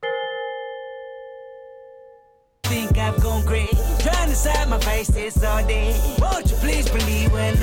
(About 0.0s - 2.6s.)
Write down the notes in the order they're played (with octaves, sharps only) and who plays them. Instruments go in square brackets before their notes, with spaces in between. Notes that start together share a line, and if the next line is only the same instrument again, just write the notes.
[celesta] A#4 C5 G#5 A6 C7 G7